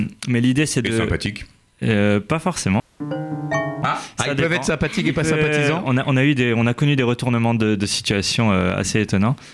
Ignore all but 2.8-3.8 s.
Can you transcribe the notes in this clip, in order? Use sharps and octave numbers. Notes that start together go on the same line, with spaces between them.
D3
D#3 C5
D3
C#3 E5 G#5 C#6